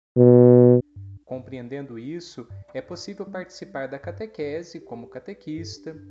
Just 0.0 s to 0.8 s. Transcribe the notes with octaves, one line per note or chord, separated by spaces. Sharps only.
B2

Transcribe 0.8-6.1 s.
Compreendendo isso, é possível participar da catequese como catequista,